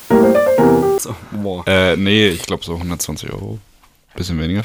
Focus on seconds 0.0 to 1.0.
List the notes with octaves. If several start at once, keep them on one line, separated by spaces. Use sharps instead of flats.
A2 G3 A#3 A#4
C5
D5
C5
E2 C3 E3 A#4
G4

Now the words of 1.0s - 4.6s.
so. Boah. äh, nee, ich glaube so 120 Euro. Bisschen weniger